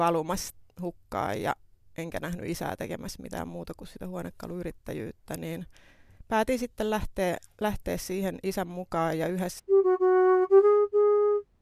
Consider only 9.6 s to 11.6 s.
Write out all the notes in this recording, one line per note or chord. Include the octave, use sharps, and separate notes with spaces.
G4
F#4
F#4
G4
G#4
G#4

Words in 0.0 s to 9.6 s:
valumassa hukkaan ja enkä nähnyt isää tekemässä mitään muuta kuin sitä huonekaluyrittäjyyttä, niin päätin sitten lähteä, lähteä siihen isän mukaan ja yhdessä